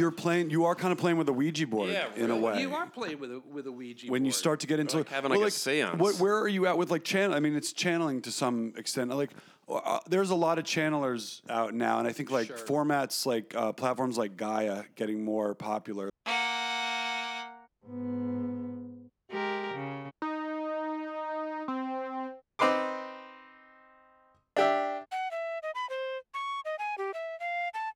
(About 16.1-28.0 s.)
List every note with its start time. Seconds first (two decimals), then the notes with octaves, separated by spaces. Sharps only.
16.26 A#3 F#5
17.85 G#2 B3
19.31 G#3 G4 A#4
19.74 C#3
20.22 D#4
21.68 C4
22.59 C4 D#4 B4 C6 D6
24.56 D4 G4 E5
25.12 F#5
25.31 E5
25.63 D#5
25.75 B5
25.90 C5
26.34 C#6
26.65 D#5
26.79 G#5
26.98 G4
27.14 E5
27.40 F5
27.74 A5